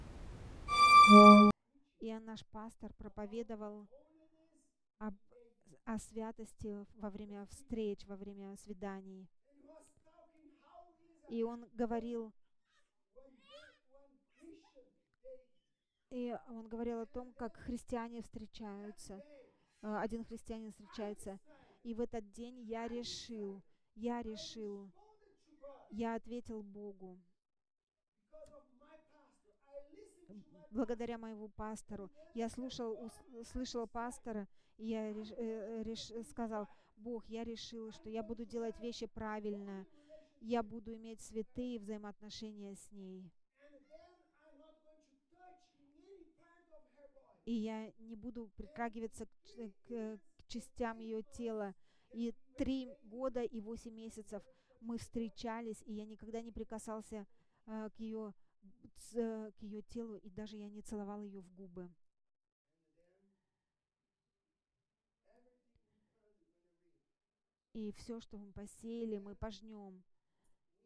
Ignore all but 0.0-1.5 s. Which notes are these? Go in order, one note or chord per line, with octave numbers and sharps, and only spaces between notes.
D6
G#3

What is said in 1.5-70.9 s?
и наш пастор проповедовал об, о святости во время встреч, во время свиданий. И он говорил, и он говорил о том, как христиане встречаются. Э, Один христианин встречается. И в этот день я решил, я решил, я ответил Богу, благодаря моему пастору. Я слушал, слышал пастора, и я реш- э, реш- сказал, Бог, я решил, что я буду делать вещи правильно, я буду иметь святые взаимоотношения с ней. И я не буду притрагиваться к, к- к частям ее тела. И три года и восемь месяцев мы встречались, и я никогда не прикасался э, к ее э, к ее телу, и даже я не целовал ее в губы. И все, что мы посеяли, мы пожнем.